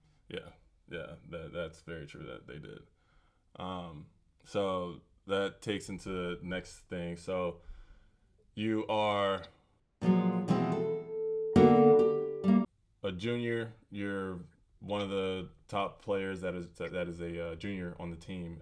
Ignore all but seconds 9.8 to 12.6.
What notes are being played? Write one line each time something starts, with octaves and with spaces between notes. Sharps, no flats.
A#2 F3 F#3 G#3
B2 E3 F3 G#3 C4
A4
D3 A#3 B3 F#4 A4 A#4
G4
G3 A#3